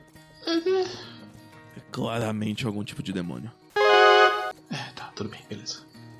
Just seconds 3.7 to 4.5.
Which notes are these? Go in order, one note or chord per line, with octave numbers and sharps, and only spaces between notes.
F#4 G#4 C5 D#5 F#5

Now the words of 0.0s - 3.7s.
É, É claramente algum tipo de demônio.